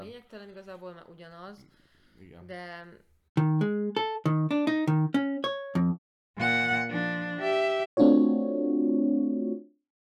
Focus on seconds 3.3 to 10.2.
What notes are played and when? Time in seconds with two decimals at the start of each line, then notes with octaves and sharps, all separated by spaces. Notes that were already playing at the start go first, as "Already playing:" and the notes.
3.37 D#3
3.61 G#3
3.97 A4
4.25 D#3
4.51 D4
4.67 D#4
4.87 D#3
5.14 C#4
5.44 C#5
5.75 F2
6.38 A#2 F#5
6.90 F3 D4
7.40 G4 E5
7.97 A3 C4 D4 F4 F#4 C#5